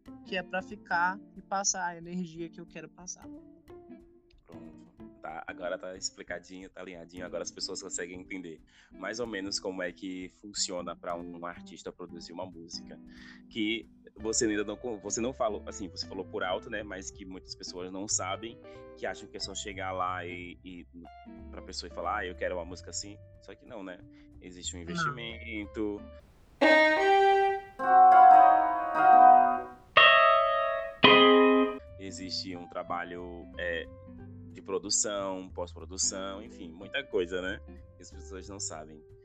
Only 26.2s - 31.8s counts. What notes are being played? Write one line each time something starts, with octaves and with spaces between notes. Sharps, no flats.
D#4
G4
C4 F#4
E4 C#5 F5 F#5
D#4 E4 C#5 D#5
D#4 F#4 D#5 F5
B3
C#5 D#5 E5
C4 G#4 D#5 B5 C6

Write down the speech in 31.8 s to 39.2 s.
existe um trabalho é, de produção, pós-produção, enfim, muita coisa, né? Que as pessoas não sabem.